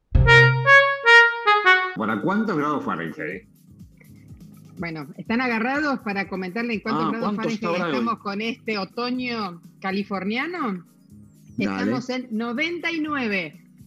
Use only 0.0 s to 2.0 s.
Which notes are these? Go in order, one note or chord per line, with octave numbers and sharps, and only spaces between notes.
C3
A#4
C#5
A#4
G#4
F#4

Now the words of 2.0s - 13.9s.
¿Para cuántos grados Fahrenheit? Bueno, están agarrados para comentarle en cuántos ah, grados Fahrenheit estamos con este otoño californiano. Estamos en 99.